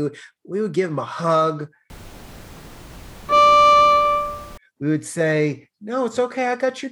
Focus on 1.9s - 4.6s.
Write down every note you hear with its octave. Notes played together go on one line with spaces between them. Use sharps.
D5